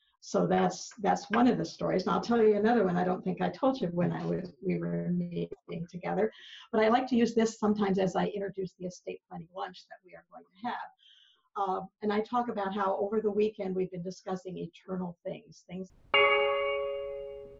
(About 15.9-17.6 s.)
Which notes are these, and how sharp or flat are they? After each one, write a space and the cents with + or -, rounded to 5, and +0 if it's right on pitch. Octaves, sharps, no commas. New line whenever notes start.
G#4 +0 C#5 +15